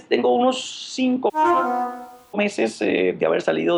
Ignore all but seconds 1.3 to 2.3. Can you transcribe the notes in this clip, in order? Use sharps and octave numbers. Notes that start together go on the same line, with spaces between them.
D#4
F4
C4
B3